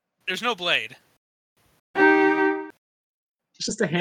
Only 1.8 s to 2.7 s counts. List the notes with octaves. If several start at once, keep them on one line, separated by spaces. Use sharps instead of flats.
D#4 G4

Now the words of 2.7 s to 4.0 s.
It's just a hand.